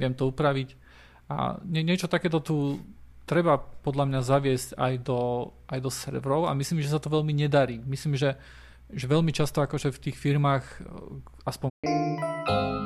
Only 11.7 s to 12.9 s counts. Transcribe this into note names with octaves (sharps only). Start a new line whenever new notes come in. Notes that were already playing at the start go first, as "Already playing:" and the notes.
D3 D#3 F4
E5 B5
G1 G#3 C4 F5 D#6 E6